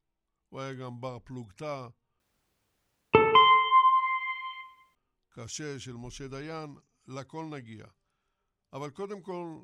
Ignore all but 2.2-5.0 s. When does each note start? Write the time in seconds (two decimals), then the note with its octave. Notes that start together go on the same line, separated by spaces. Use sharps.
3.15 A4
3.35 C6